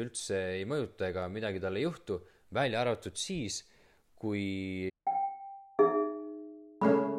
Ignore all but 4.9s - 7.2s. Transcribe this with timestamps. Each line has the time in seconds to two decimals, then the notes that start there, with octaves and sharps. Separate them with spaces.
5.07 G5
5.79 D#4 G#4 E5
6.81 G#3 A3 C#4 B5